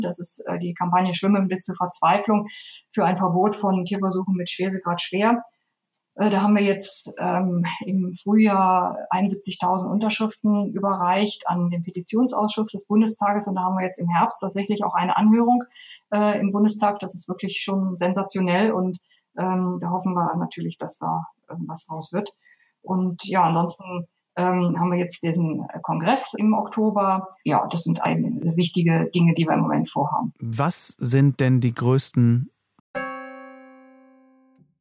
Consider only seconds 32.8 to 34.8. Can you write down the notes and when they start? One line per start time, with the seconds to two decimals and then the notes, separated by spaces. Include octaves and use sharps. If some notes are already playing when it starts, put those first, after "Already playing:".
32.95 C4 C#5